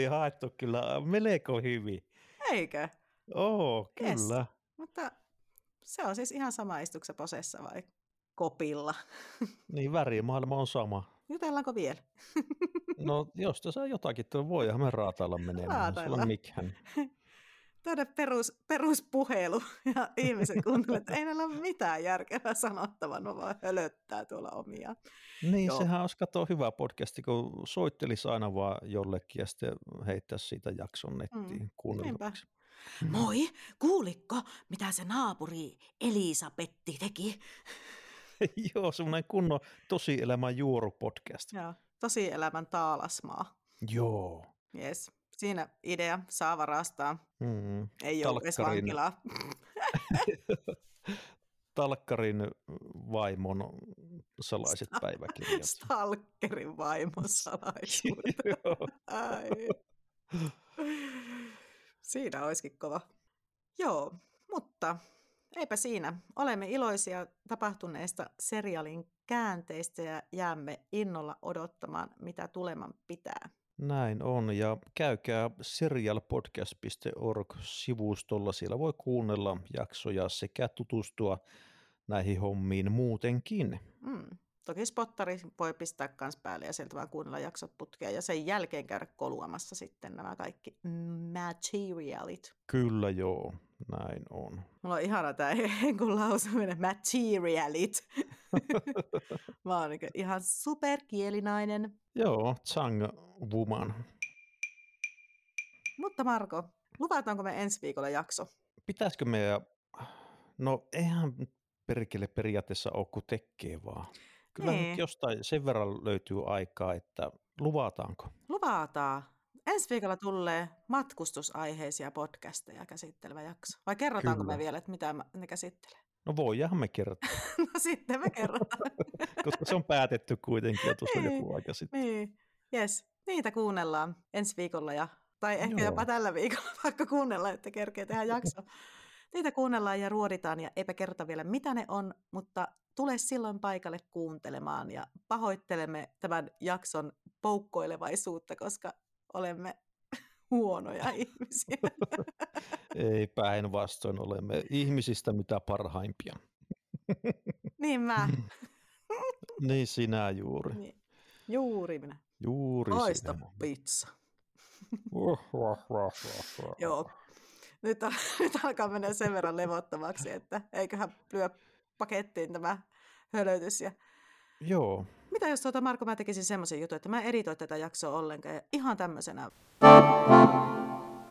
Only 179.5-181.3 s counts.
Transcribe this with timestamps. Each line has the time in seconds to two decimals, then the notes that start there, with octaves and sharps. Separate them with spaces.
179.83 D3 A3 C4 A4 D5
180.27 C3 A3 C4 F4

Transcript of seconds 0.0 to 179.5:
haettu kyllä melko hyvin. Eikö? Oo, Yes. Mutta se on siis ihan sama istukse posessa vai kopilla. Niin värimaailma on sama. Jutellaanko vielä? No jos tässä on jotakin, että voihan me raatailla menemään. Sulla Raatailla. on mikään. Tuoda perus, peruspuhelu ja ihmiset kuuntelevat, että ei näillä ole mitään järkevää sanottavaa, ne vaan hölöttää tuolla omia. Niin, Joo. sehän olisi kato hyvä podcasti, kun soittelisi aina vaan jollekin ja sitten heittäisi siitä jakson nettiin Mm, kuunneltavaksi. Moi, kuulikko, mitä se naapuri Elisabetti teki? Joo, semmoinen kunnon tosielämän juoru podcast. Joo, tosi elämän taalasmaa. Joo. Yes. Siinä idea saa varastaa. Mm. Ei ole edes vankilaa. Talkkarin vaimon salaiset päiväkirjat. Stalkerin vaimon salaisuudet. Joo. Ai. Siinä olisikin kova. Joo, mutta eipä siinä. Olemme iloisia tapahtuneesta serialin käänteistä ja jäämme innolla odottamaan, mitä tuleman pitää. Näin on, ja käykää serialpodcast.org-sivustolla. Siellä voi kuunnella jaksoja sekä tutustua näihin hommiin muutenkin. Mm. Toki spottari voi pistää kans päälle ja sieltä vaan kuunnella jaksot putkea ja sen jälkeen käydä koluamassa sitten nämä kaikki materialit. Kyllä joo, näin on. Mulla on ihana tämä henkun lausuminen, materialit. Mä oon niin ihan superkielinainen. Joo, Chang Woman. Mutta Marko, luvataanko me ensi viikolla jakso? Pitäisikö meidän, no eihän perkele periaatteessa ole kuin tekee vaan. Kyllä Niin. nyt jostain sen verran löytyy aikaa, että luvataanko? Luvataan. Ensi viikolla tulee matkustusaiheisia podcasteja käsittelevä jakso. Vai kerrotaanko Kyllä. me vielä, että mitä ne käsittelee? No voidaanhan me kertoa, No sitten me kerrotaan. koska se on päätetty kuitenkin jo tuossa Niin. joku aika sitten. niin, yes. Niitä kuunnellaan ensi viikolla ja, tai ehkä Joo. jopa tällä viikolla, vaikka kuunnella, että kerkee tehdä jakso. Niitä kuunnellaan ja ruoditaan ja eipä kerta vielä mitä ne on, mutta tule silloin paikalle kuuntelemaan ja pahoittelemme tämän jakson poukkoilevaisuutta, koska olemme huonoja ihmisiä. Ei päinvastoin, olemme ihmisistä mitä parhaimpia. Niin mä. Niin sinä juuri. Niin. Juuri minä. Juuri Loista sinä. pizza. Wah, wah, wah. Joo. Nyt, al- nyt alkaa mennä sen verran levottavaksi, että eiköhän lyö pakettiin tämä hölötys. Ja... Joo, Mitä jos tuota, Marko, mä tekisin semmoisen jutun, että mä en editoi tätä jaksoa ollenkaan ja ihan tämmöisenä